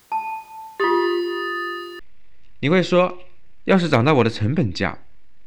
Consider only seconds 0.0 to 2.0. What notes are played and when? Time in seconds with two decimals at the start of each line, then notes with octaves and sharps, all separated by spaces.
0.12 A5
0.80 F4 G4 D#6 A6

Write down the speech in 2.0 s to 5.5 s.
你会说，要是涨到我的成本价，